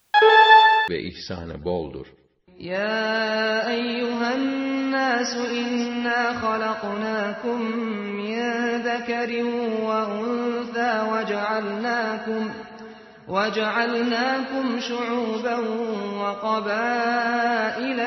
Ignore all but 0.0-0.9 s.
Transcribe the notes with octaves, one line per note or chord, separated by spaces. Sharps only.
G#5
A4
A5